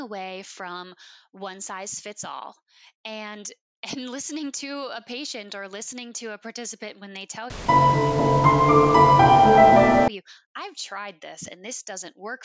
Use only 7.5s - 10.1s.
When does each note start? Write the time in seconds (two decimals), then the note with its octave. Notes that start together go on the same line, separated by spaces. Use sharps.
7.68 F#1 B5
7.93 D3
8.19 F#1
8.44 D3 C6
8.68 D3 D6
8.94 F#1 B5
9.19 B1 G5
9.44 A3
9.57 E5
9.70 B2
9.76 D5